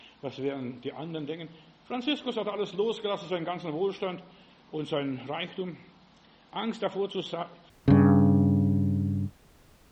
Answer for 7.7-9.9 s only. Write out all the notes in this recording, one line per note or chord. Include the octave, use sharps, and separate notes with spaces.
G2 C#3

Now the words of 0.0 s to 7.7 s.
Was werden die anderen denken? Franziskus hat alles losgelassen, seinen ganzen Wohlstand und sein Reichtum. Angst davor, zu,